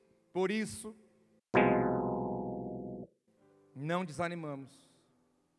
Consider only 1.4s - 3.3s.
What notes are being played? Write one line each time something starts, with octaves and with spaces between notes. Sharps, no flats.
C2 B2 F3 G#3